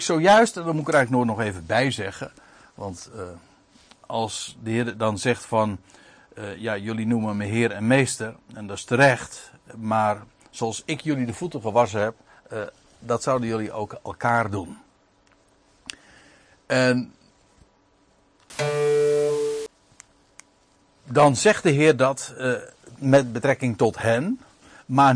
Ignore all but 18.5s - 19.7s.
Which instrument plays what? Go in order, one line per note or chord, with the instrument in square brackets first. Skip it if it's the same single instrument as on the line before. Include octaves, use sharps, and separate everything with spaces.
[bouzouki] D3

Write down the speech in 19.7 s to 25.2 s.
dan zegt de Heer dat uh, met betrekking tot hen, maar